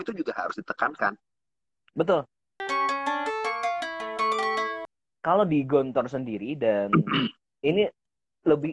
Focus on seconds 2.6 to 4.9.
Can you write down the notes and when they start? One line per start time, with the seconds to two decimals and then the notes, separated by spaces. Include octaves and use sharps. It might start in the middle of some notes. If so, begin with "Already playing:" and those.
Already playing: G4
2.69 C#4 C#6
2.89 C#4
3.06 D4
3.26 A4
3.45 A#3 C#6
3.63 F4
3.82 E4
4.00 A3
4.19 A3 C#6
4.32 D6
4.39 G4 C#6
4.57 E4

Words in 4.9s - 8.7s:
Kalau di Gontor sendiri dan ini lebih